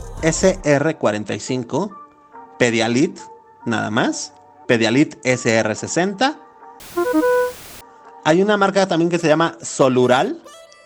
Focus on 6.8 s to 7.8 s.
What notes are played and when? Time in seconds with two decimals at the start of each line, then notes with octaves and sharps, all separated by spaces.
6.97 F4
7.05 B4
7.14 D#4
7.22 B4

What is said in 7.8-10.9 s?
Hay una marca también que se llama Solural.